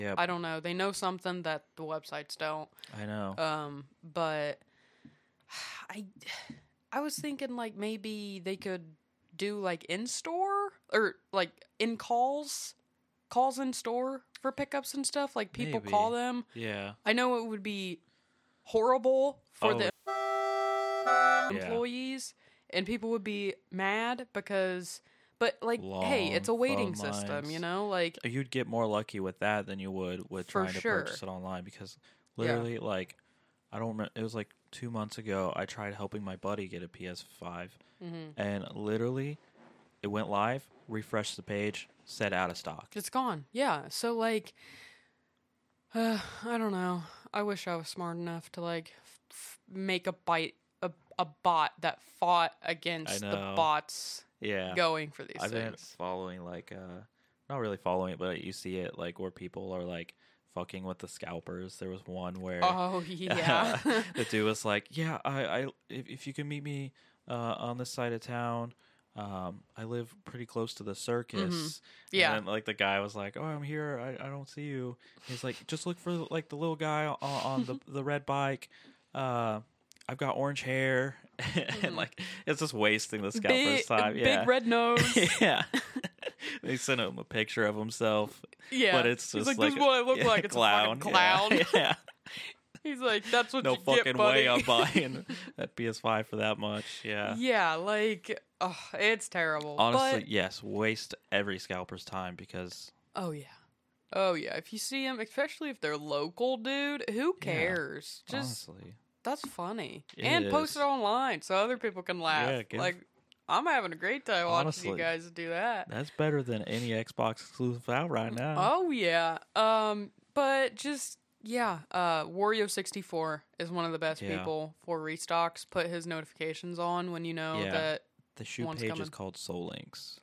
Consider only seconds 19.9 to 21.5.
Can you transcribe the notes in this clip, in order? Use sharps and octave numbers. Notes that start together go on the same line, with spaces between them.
G4 E5
C4 D5 E5 F#5 E6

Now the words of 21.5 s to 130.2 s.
employees and people would be mad because but like hey, it's a waiting phone system, lines. you know? Like You'd get more lucky with that than you would with For trying to purchase it online because literally, like, I don't remember. It was like two months ago. I tried helping my buddy get a PS5, Mm-hmm. and literally, it went live, refreshed the page, said out of stock. It's gone. Yeah. So like, uh, I don't know. I wish I was smart enough to like f- f- make a bite a, a bot that fought against the know. bots Yeah, going for these I've been following like, uh, not really following it, but you see it like where people are like fucking with the scalpers. There was one where Oh yeah. the dude was like, "Yeah, I, I if, if you can meet me uh, on this side of town, um, I live pretty close to the circus." Mm-hmm. Yeah. and then, like the guy was like, "Oh, I'm here. I, I don't see you." He's like, "Just look for like the little guy on, on the the red bike." Uh, I've got orange hair, and mm-hmm. like it's just wasting the scalper's big, time. big red nose. yeah. they sent him a picture of himself, Yeah. but it's He's just like, "This is what I look yeah, like. It's a fucking clown." Yeah. yeah. He's like, that's what No you fucking get, buddy. way I'm buying that PS5 for that much. Yeah. yeah, like, oh, it's terrible. Honestly, But- yes. Waste every scalper's time because oh yeah. Oh yeah, if you see them, especially if they're local, dude, who cares? Just honestly, That's funny. It and post it online so other people can laugh. Yeah, like I'm having a great time watching Honestly. you guys do that. that's better than any Xbox exclusive out right now. Oh yeah. Um but just yeah, uh Wario 64 is one of the best Yeah. people for restocks. Put his notifications on when you know Yeah. that the shoe page coming. is called Sole Links.